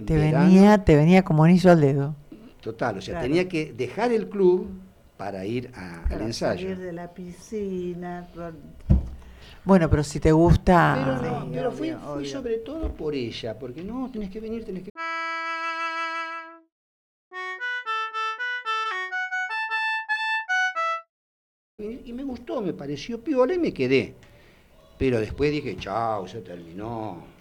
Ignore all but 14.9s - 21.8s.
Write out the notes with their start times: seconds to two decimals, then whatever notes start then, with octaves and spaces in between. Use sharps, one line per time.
14.98 E4
17.34 F#4
17.60 B4
17.86 A4
18.13 A4
18.39 B4
18.65 A4
18.85 A4
18.91 F#4
19.11 F#5
19.31 F#5
19.50 A5
19.70 A5
20.09 A5
20.49 F#5
20.76 E5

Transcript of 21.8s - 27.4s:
venir. Y me gustó, me pareció piola y me quedé. Pero después dije, chao, se terminó,